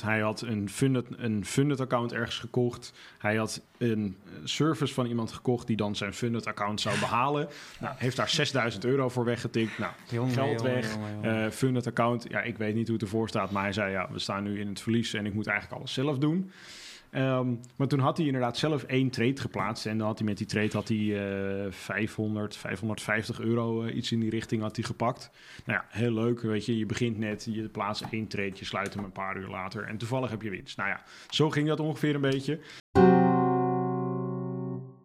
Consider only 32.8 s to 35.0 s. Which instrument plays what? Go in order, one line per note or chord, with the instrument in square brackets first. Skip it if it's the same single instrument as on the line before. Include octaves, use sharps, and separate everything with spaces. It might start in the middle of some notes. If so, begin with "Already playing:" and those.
[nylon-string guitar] C3 F#3 C4 F#4 G4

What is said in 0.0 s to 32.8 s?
Hij had een funded, een funded account ergens gekocht. Hij had een service van iemand gekocht die dan zijn funded account zou behalen. Nou, heeft daar 6000 euro voor weggetikt. Nou, Jongen, Geld jongen, weg, jongen, jongen. eh funded account, ja, ik weet niet hoe het ervoor staat, maar hij zei ja, we staan nu in het verlies en ik moet eigenlijk alles zelf doen. Ehm, maar toen had hij inderdaad zelf één trade geplaatst en dan had hij met die trade had hij eh 500, 550 euro eh, iets in die richting had hij gepakt. Nou ja, heel leuk, weet je, je begint net, je plaatst één trade, je sluit hem een paar uur later en toevallig heb je winst. Nou ja, zo ging dat ongeveer een beetje.